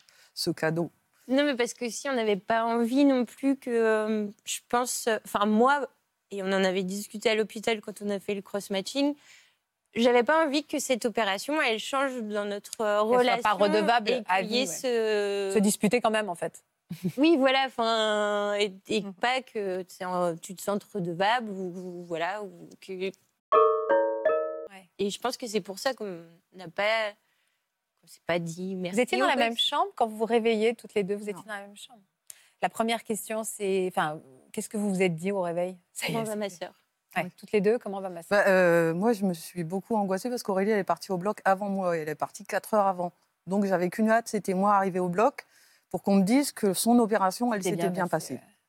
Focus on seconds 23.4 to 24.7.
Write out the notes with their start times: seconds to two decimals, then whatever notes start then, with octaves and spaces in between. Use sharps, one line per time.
23.52 A4 A#4 D#5 C#6
23.90 E4 C#5
24.25 A#4 D#5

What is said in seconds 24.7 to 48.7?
Et je pense que c'est pour ça qu'on n'a pas, s'est pas dit merci. Vous étiez dans la même chambre quand vous vous réveillez toutes les deux Vous étiez dans la même chambre. La première question, c'est, enfin, qu'est-ce que vous vous êtes dit au réveil? Ça y est, Comment va ma sœur? Ouais, Toutes les deux, comment va ma sœur? Bah, euh, moi, je me suis beaucoup angoissée parce qu'Aurélie, elle est partie au bloc avant moi. Elle est partie quatre heures avant. Donc, j'avais qu'une hâte, c'était moi arriver au bloc pour qu'on me dise que son opération, elle s'était bien bien, passé, passée.